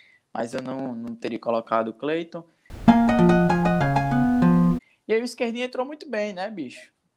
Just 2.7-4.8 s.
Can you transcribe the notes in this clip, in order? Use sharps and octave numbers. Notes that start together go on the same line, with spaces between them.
A#3 F5 G#5
D#5 F#5
F3
D#5 F#5
F3 F5 G#5
D#5 F#5
C#3 F5 G#5
F5 G#5
B3
F3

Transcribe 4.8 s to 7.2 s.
E aí o esquerdinho entrou muito bem, né, bicho?